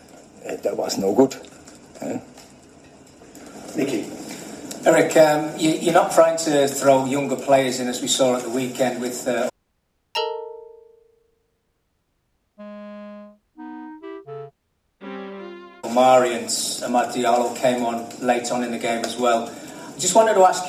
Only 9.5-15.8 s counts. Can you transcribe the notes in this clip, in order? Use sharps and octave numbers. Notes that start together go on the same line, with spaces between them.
A4 A#4 D#5 A5 A#5
G#3
B3 D#4
E4 G4
C#3 A4
G3 C4 C#4
F4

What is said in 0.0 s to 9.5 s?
eh, that was no good. Eh? Nicky. Erik, um, you, are not trying to throw younger players in as we saw at the weekend with uh,